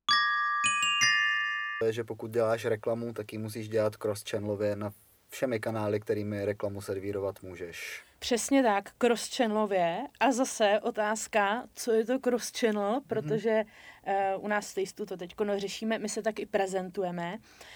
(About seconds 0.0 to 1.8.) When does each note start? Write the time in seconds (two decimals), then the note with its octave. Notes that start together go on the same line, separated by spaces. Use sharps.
0.09 D6 G#6 A#6
0.64 D#7 F#7
0.83 F7
1.01 A6 A#6 C7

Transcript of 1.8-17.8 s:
je, že pokud děláš reklamu, tak ji musíš dělat cross-channelově na všemi kanály, kterými reklamu servírovat můžeš. Přesně tak, cross-channelově. A zase otázka, co je to cross-channel, protože mm-hmm. uh, u nás v Tastu to teď řešíme, my se tak i prezentujeme.